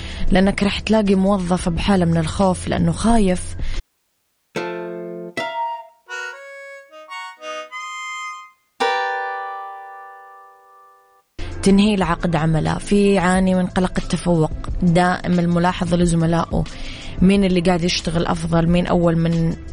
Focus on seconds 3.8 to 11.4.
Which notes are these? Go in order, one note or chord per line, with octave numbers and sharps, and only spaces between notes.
F3 A3
E5 F5 A#5
F#4 A#4 B4
C#5
D#4
F#5 A#5 C#6
B3 D#4
C6 D#6
G4 A#4 B4 D5